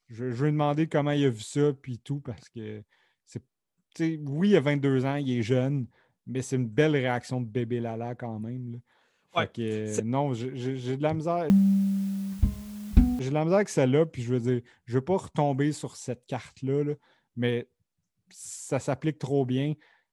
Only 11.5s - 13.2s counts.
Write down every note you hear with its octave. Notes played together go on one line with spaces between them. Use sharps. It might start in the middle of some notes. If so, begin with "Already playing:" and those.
Already playing: G3
G#3
B3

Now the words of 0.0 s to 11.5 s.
Je, je, veux lui demander comment il a vu ça, puis tout, parce que oui, il a 22 ans, il est jeune, mais c'est une belle réaction de bébé Lala quand même. Non, j'ai de la misère.